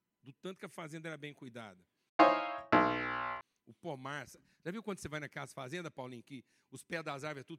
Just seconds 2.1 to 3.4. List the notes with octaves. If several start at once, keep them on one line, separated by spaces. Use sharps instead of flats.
D#4 E4 C5 C#5 F5 G#5
B1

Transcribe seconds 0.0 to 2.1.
do tanto que a fazenda era bem cuidada.